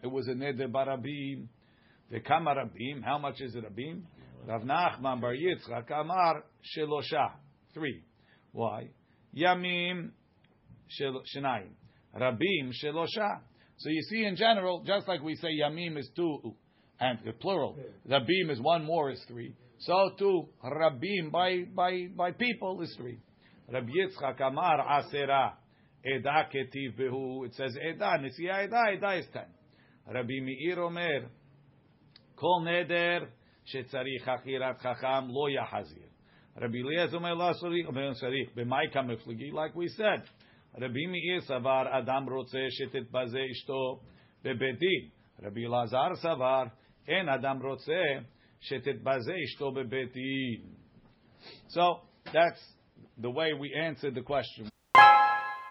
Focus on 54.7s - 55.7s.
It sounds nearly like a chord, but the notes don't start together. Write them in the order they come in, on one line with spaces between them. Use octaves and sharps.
C6 G#5 E6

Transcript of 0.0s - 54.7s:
It was a neder barabim. Ve'kama rabim. How much is it rabim? Rav Nachman bar Yitzchak Amar shelosha three. Why? Yamim shel- shenayim. Rabim shelosha. So you see, in general, just like we say Yamim is two, and the plural, Rabim is one more is three. So too, Rabim by by by people is three. Rabbi Yitzchak Amar Asera. Eda ketiv behu. It says Eda. Nisiya Eda. Eda is ten. Rabbi Meir Omer. Kol neder shetzarich achirat chacham lo yahazir. Rabbi Eliezer Omer la sarich b'may kamefligi, like we said. Rabbi Meir savar adam rotze shetet baze ishto bebedin. Rabbi Elazar savar en adam rotze shetet baze ishto bebedin. So that's the way we answered the question.